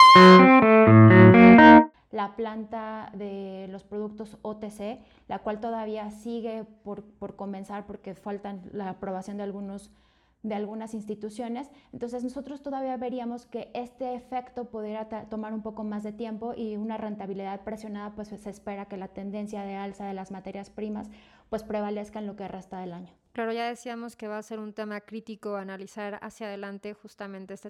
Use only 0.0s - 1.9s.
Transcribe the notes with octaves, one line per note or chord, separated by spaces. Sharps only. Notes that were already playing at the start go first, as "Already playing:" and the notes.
Already playing: C6
F#3
C4
A3
A2
F#3
A#3
D#4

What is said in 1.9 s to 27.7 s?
la planta de los productos OTC, la cual todavía sigue por, por comenzar porque faltan la aprobación de algunos de algunas instituciones. Entonces nosotros todavía veríamos que este efecto pudiera tomar un poco más de tiempo y una rentabilidad presionada, pues se espera que la tendencia de alza de las materias primas pues prevalezca en lo que resta del año. Claro, ya decíamos que va a ser un tema crítico analizar hacia adelante justamente este